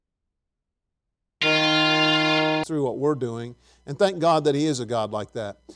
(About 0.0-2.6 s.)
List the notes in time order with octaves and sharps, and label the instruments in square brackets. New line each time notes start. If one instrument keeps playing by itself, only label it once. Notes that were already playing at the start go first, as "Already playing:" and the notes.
[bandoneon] D#3 [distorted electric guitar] F4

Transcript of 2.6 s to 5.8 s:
through what we're doing. And thank God that He is a God like that.